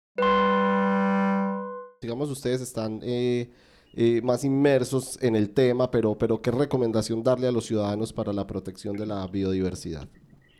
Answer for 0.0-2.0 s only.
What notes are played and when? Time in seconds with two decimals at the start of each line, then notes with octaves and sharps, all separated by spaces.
0.18 G3 B4 C6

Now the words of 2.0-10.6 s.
Digamos, ustedes están más inmersos en el tema, pero, pero ¿qué recomendación darle a los ciudadanos para la protección de la biodiversidad?